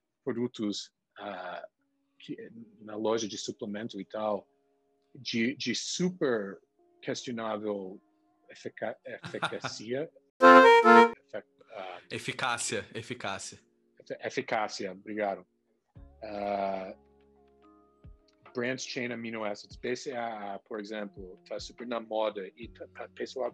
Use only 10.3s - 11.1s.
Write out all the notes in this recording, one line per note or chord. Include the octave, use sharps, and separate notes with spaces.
C4 F4 A4 C5
C5
A#4
A#3 F4 A4
A#4